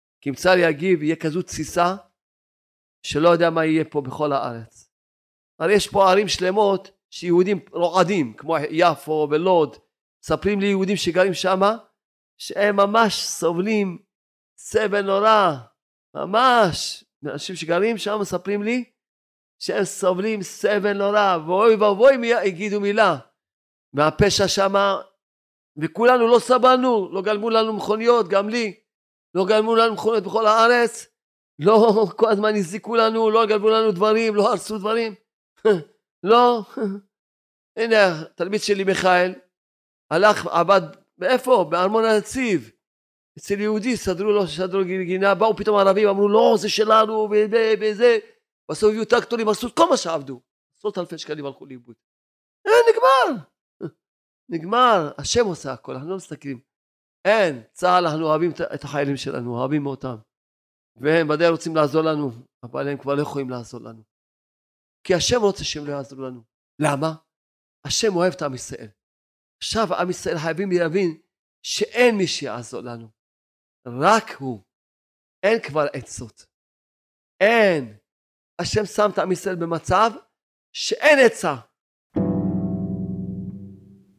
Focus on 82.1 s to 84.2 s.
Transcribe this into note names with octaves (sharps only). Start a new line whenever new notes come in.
B1 G2 E3 F#3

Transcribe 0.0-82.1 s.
כי אם צה"ל יגיב יהיה כזו תסיסה שלא יודע מה יהיה פה בכל הארץ. הרי יש פה ערים שלמות שיהודים רועדים, כמו יפו ולוד. מספרים לי יהודים שגרים שם שהם ממש סובלים סבל נורא, ממש. אנשים שגרים שם מספרים לי שהם סובלים סבל נורא, ואוי ואבוי אם יגידו מילה. והפשע שמה, וכולנו לא סבלנו, לא גלמו לנו מכוניות, גם לי, לא גלמו לנו מכוניות בכל הארץ, לא כל הזמן הזיקו לנו, לא גלמו לנו דברים, לא הרסו דברים, לא. הנה, התלמיד שלי מיכאל, הלך, עבד, מאיפה? בארמון הנציב. אצל יהודי סדרו לו, סדרו גינה, באו פתאום ערבים, אמרו לא, זה שלנו, וזה, בסוף הביאו טרקטורים, עשו כל מה שעבדו. עשרות אלפי שקלים הלכו לאיבוד. אין, נגמר. נגמר, השם עושה הכל, אנחנו לא מסתכלים. אין, צה"ל, אנחנו אוהבים את החיילים שלנו, אוהבים אותם. והם ודאי רוצים לעזור לנו, אבל הם כבר לא יכולים לעזור לנו. כי השם רוצה שהם לא יעזרו לנו. למה? השם אוהב את עם ישראל. עכשיו עם ישראל חייבים להבין שאין מי שיעזור לנו. רק הוא. אין כבר עצות. אין. השם שם את עם ישראל במצב שאין עצה.